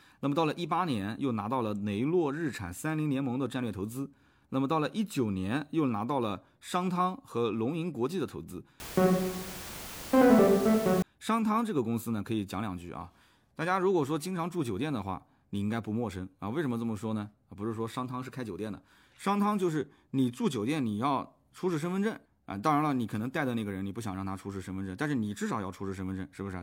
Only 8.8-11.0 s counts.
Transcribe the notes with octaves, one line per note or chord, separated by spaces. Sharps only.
F#3
C4
B3
A3
G3
A3
F#3